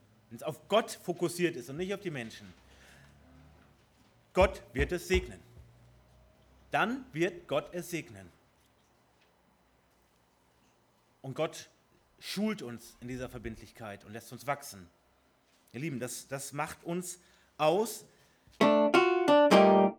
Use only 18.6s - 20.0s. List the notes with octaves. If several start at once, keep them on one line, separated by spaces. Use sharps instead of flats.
A3 D4
F4 F#4
D4
A#2 G3 A3 A#3 D#4 G4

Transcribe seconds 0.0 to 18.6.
wenn es auf Gott fokussiert ist und nicht auf die Menschen, Gott wird es segnen. Dann wird Gott es segnen. Und Gott schult uns in dieser Verbindlichkeit und lässt uns wachsen. Ihr Lieben, das, das macht uns aus,